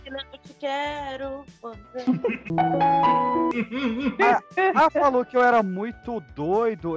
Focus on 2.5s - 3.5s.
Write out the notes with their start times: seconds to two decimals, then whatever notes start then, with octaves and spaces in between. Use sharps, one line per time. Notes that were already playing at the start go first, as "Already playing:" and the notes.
Already playing: E3 E4
2.58 F#5
2.73 C#4
2.81 G#5
3.03 B3 B5
3.35 E4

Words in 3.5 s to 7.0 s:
Ela falou que eu era muito doido.